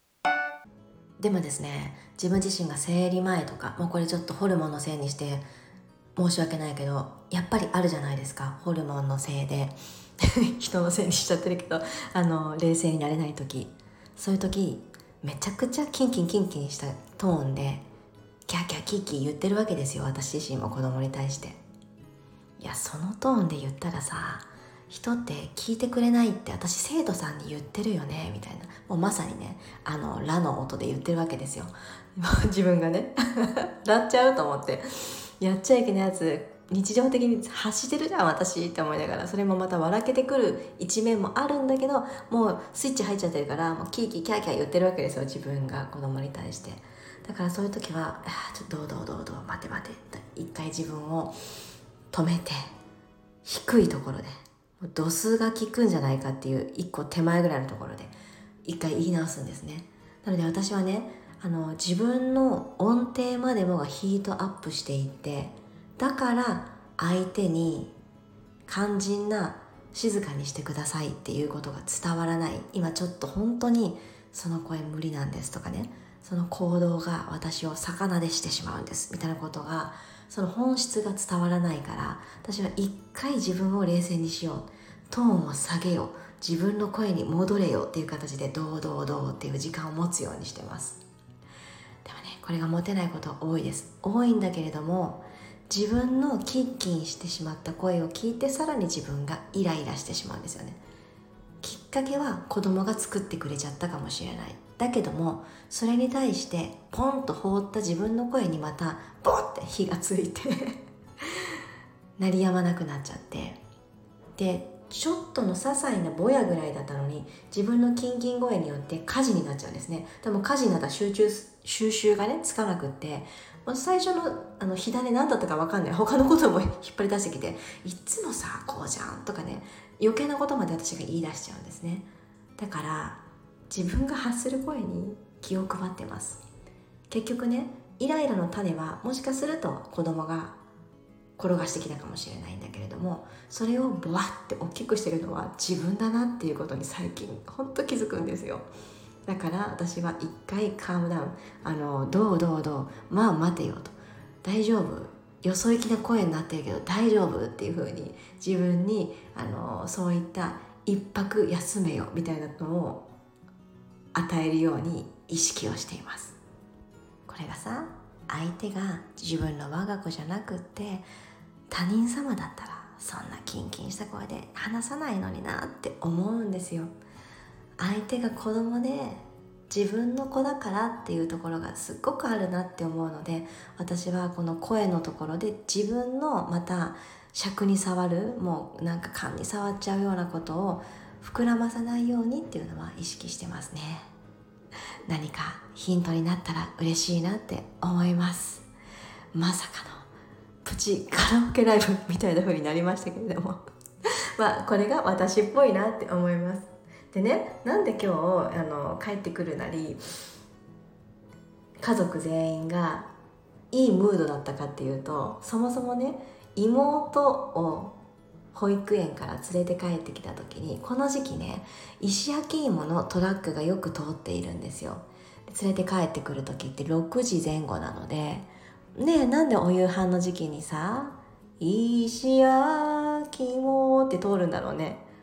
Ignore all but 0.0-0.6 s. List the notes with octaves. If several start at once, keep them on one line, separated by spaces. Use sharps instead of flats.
D4 F#5